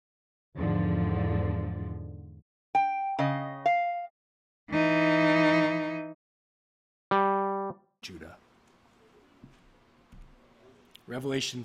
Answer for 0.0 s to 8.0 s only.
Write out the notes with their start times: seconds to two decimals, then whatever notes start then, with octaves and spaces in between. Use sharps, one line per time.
0.56 E2 G#2 D3 F3
2.75 G5
3.19 C#3 D#5
3.66 F5
4.71 E3 D#4
7.11 G3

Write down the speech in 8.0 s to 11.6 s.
Judah. Revelation